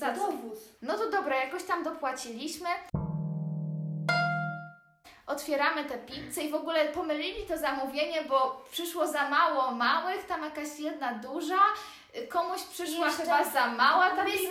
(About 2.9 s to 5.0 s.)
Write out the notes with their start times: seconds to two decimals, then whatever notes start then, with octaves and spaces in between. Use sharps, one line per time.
2.94 D#3 F3 G3
4.09 F5